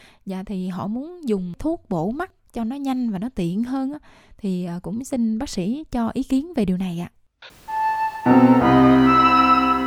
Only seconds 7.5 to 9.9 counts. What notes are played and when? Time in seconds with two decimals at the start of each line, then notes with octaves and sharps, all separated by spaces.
7.70 A5
8.26 B2 C4 A4 A#5
8.61 C2 C4 D#5 B5
9.05 E6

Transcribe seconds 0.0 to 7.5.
Dạ thì họ muốn dùng thuốc bổ mắt cho nó nhanh và nó tiện hơn á thì à, cũng xin bác sĩ cho ý kiến về điều này ạ.